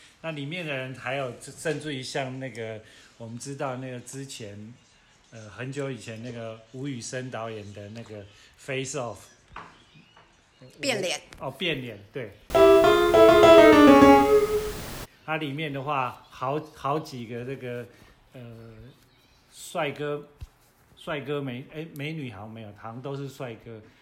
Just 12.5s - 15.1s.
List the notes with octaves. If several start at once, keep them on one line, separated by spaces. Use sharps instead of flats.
E4 G4
F4 G#4
E4 A4
F4 G#4
E4
G#4
D#4 A4
D4 G#4
C#4
C#4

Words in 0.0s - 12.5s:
那里面的人还有甚至于像那个，我们知道那个之前，呃，很久以前那个吴宇森导演的那个《Face Off》，变脸哦，变脸，对，